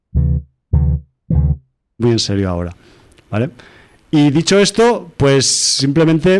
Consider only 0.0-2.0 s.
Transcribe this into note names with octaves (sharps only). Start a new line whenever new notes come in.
D2 C3 E3
D2 C3 E3
D2 C3 E3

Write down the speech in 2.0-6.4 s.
muy en serio ahora. ¿Vale? Y dicho esto, pues simplemente